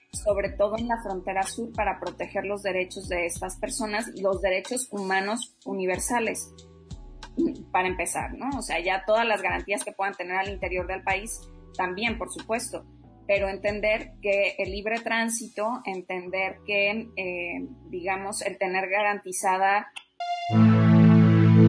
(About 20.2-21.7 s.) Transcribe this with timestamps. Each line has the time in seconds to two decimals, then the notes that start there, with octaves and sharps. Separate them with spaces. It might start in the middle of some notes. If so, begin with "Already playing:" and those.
Already playing: F5
20.48 A2 E3 A3